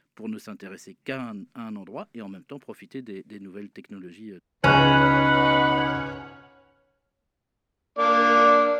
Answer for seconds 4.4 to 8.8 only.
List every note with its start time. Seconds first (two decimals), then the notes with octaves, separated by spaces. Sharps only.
4.64 C#2 B2 C#4 D#4 B4 F#5 C#6 F#6
7.99 A#3 D4 D5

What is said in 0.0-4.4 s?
pour ne s'intéresser qu'à un, endroit et en même temps profiter des, nouvelles technologies euh,